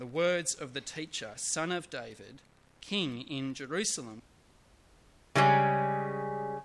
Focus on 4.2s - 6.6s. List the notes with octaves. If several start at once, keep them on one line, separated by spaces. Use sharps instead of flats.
C#3 G3 G#3 C#4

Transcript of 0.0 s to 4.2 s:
The words of the teacher, son of David, king in Jerusalem.